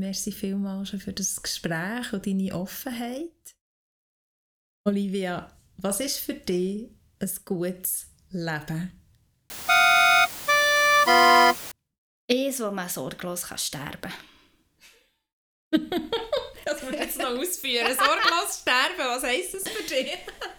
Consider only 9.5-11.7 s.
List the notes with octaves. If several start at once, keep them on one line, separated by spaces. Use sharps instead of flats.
F5 F#5 D#6
D5 D6
B3 F4 B5 C6